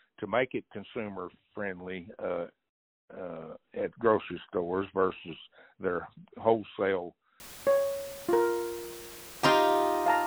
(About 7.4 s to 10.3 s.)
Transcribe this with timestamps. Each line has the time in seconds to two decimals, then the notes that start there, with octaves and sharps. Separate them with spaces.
7.67 C#5
8.29 F4 A#4
9.43 D#4 F4 G4 G5 A#5 C6
10.06 F5 A5 A#5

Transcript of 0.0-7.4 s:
to make it consumer friendly uh, uh, at grocery stores versus their wholesale